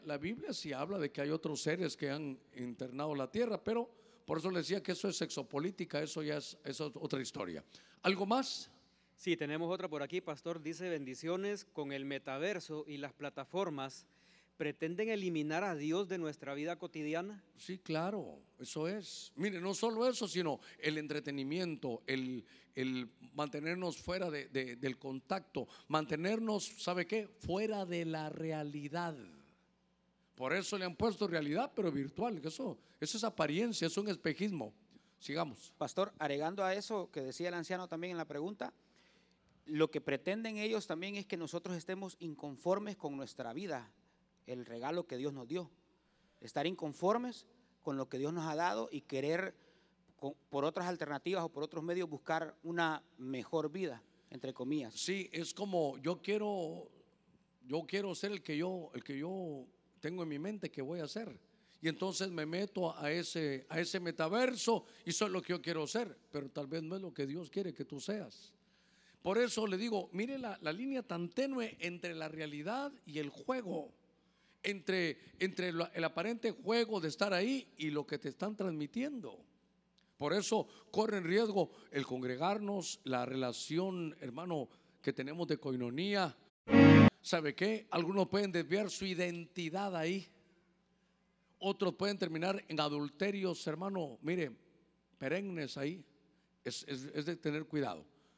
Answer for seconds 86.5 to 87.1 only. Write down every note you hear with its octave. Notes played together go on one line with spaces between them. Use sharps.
G#2 D#3 A#3 C#4